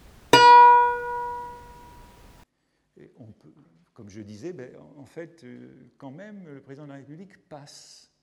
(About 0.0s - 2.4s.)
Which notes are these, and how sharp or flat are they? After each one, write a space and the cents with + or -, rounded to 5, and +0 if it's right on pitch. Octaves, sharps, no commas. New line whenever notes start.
B4 -40